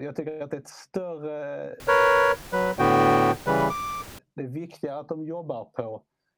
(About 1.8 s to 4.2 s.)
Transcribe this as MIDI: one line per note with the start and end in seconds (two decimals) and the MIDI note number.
1.88 2.32 70
1.88 2.32 71
1.88 2.32 73
2.53 2.71 54
2.53 2.71 71
2.79 3.31 45
2.79 3.31 50
2.79 3.31 59
2.79 3.31 66
2.79 3.31 79
3.47 3.69 49
3.47 3.69 52
3.47 3.69 55
3.47 3.69 71
3.69 4.01 86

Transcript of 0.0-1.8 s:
Jag tycker att det är ett större...